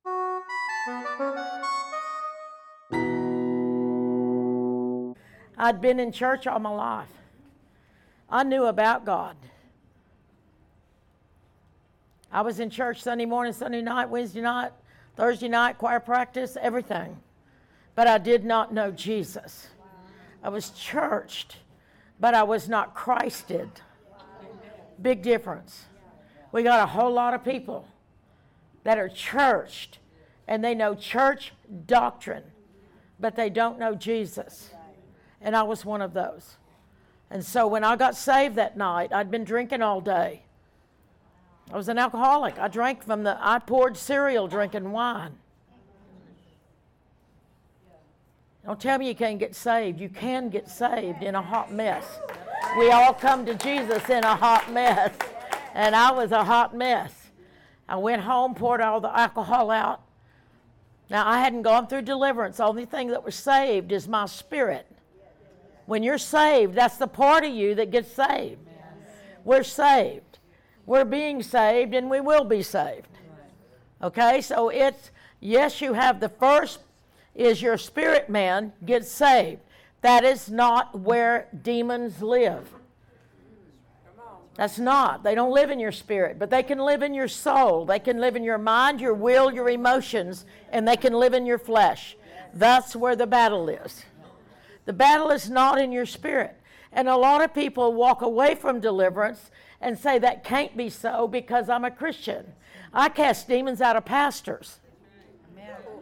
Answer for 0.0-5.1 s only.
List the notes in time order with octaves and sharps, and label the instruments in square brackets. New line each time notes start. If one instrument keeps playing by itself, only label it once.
[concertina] F#4
B5
A5
B3
D5
C#4
F#5
C#6
D#5
[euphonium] B2 [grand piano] E3 A#5 B6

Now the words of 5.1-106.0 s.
I'd been in church all my life. I knew about God. I was in church Sunday morning, Sunday night, Wednesday night, Thursday night, choir practice, everything. But I did not know Jesus. I was churched, but I was not Christed. Big difference. We got a whole lot of people that are churched and they know church doctrine, but they don't know Jesus. And I was one of those. And so when I got saved that night, I'd been drinking all day. I was an alcoholic. I drank from the, I poured cereal drinking wine. Don't tell me you can't get saved. You can get saved in a hot mess. We all come to Jesus in a hot mess. And I was a hot mess. I went home, poured all the alcohol out. Now, I hadn't gone through deliverance. The only thing that was saved is my spirit. When you're saved, that's the part of you that gets saved. We're saved. We're being saved, and we will be saved. Okay, so it's, yes, you have the first is your spirit man gets saved. That is not where demons live. That's not. They don't live in your spirit, but they can live in your soul. They can live in your mind, your will, your emotions, and they can live in your flesh. That's where the battle is. The battle is not in your spirit. And a lot of people walk away from deliverance and say that can't be so because I'm a Christian. I cast demons out of pastors.